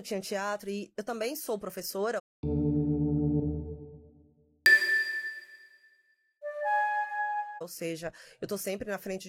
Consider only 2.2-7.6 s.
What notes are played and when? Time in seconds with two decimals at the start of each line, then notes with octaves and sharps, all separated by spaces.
2.43 D#2 D3
4.66 A6
6.43 D5
6.64 G#5
7.10 G#5